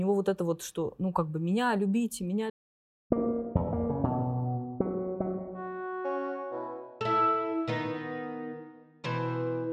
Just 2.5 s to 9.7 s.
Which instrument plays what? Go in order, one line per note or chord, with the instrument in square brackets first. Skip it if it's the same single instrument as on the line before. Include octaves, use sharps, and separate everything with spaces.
[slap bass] A#3
E2
A#3
C#3
B2
F#3
F#3
[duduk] F#4
[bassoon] C#4
[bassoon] B2 [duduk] E4
[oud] E4 A4
D#3 B3 D#4
B2 E3 C5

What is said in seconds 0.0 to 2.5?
него вот это вот, что, ну, как бы, меня любите, меня